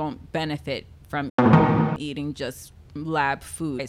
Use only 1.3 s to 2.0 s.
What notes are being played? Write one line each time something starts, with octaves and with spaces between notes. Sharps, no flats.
B2
A2
D#3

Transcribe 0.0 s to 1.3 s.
won't benefit from